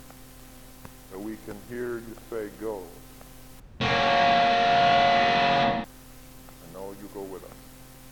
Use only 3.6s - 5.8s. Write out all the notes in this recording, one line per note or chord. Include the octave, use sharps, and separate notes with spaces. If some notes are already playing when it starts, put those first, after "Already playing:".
A#3 C#4